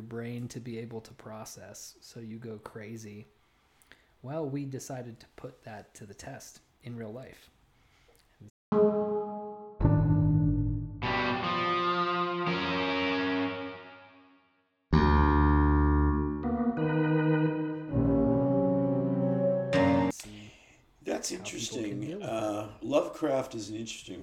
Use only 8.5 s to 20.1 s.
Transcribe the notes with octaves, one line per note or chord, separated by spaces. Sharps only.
G#3
G1 A2 D#3 D4
B2 G3
F3
C#4 A#4
D2
A#3 B3
D#3 D#4 B4
A#1 A#2 D#3 C#4 G4
C3 E3 F#3
C#5
F#2 A#2 A#3 D4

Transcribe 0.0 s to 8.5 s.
brain to be able to process, so you go crazy. Well, we decided to put that to the test in real life and